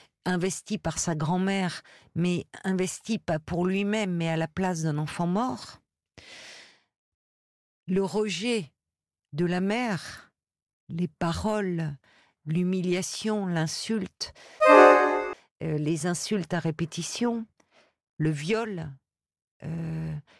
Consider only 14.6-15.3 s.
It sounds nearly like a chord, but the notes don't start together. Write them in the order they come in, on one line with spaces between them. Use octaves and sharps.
D#5 C5 D4 G#4 F#4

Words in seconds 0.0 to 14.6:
investi par sa grand-mère, mais investi pas pour lui-même, mais à la place d'un enfant mort le rejet de la mère, les paroles, l'humiliation, l'insulte,